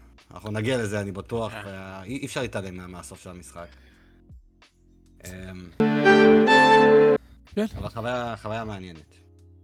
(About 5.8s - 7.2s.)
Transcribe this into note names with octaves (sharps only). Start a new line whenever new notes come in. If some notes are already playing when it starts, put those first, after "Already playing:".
Already playing: D3 A3 D4
G4 G5
D3 A3 C4 A4 A5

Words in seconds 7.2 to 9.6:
כן. אבל חוויה, חוויה מעניינת.